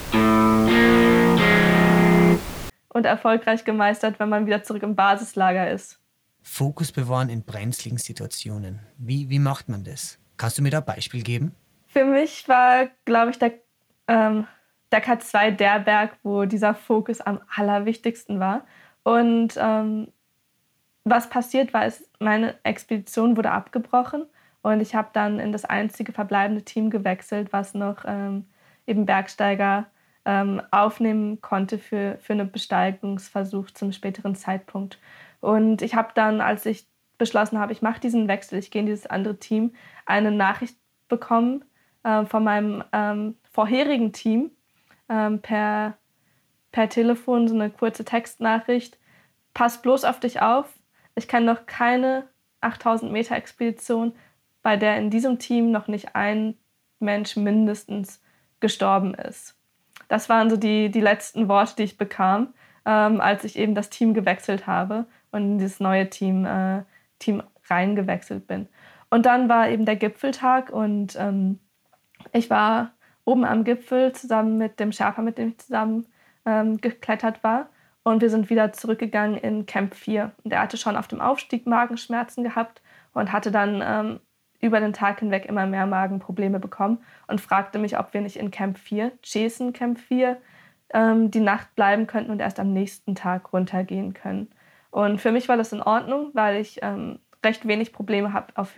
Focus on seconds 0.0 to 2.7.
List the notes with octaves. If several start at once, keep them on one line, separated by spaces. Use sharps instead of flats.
A2
F3 A#3
F3 G#3